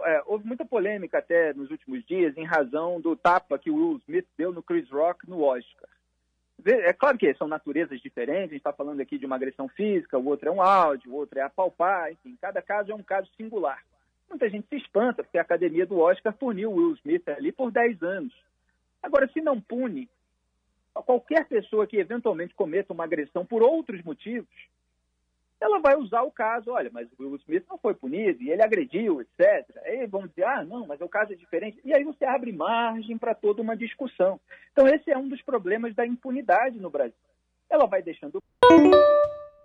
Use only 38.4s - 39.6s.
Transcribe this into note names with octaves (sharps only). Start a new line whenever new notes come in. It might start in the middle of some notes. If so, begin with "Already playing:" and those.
B4
E4
D4
F#4
D5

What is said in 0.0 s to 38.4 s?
é, houve muita polêmica até nos últimos dias em razão do tapa que o Will Smith deu no Chris Rock no Oscar. É claro que são naturezas diferentes, a gente está falando aqui de uma agressão física, o outro é um áudio, o outro é apalpar, enfim, cada caso é um caso singular. Muita gente se espanta, porque a academia do Oscar puniu o Will Smith ali por 10 anos. Agora, se não pune, qualquer pessoa que eventualmente cometa uma agressão por outros motivos, ela vai usar o caso, olha, mas o Will Smith não foi punido e ele agrediu, etc. Aí vão dizer, ah, não, mas o caso é diferente. E aí você abre margem para toda uma discussão. Então esse é um dos problemas da impunidade no Brasil. Ela vai deixando